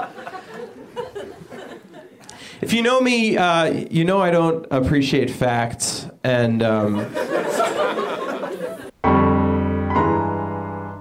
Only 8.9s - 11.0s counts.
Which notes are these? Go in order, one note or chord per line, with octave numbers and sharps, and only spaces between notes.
F2 D3 G3 B5 C#6
B5
G2 E3 G#3 A#5 C6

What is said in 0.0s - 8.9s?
If you know me, uh, you know I don't appreciate facts, and um,